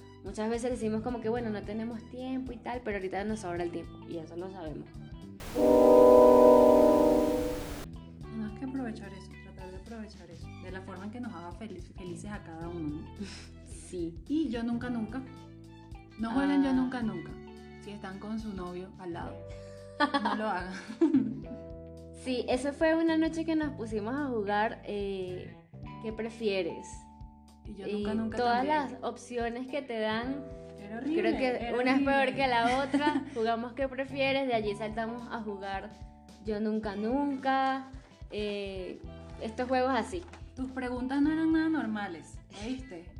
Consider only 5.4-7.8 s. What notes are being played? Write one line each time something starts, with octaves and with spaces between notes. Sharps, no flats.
B3 D4 D#4 G4 A#4 B4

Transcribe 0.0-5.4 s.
Muchas veces decimos como que bueno, no tenemos tiempo y tal, pero ahorita nos sobra el tiempo y eso lo sabemos.